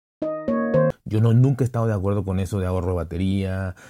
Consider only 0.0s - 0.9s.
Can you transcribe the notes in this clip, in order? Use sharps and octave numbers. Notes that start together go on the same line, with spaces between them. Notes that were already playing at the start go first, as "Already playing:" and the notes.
D#4 D#5
A#3 C#5
D#3 C5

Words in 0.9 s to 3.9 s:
Yo no, nunca he estado de acuerdo con eso de ahorro de batería,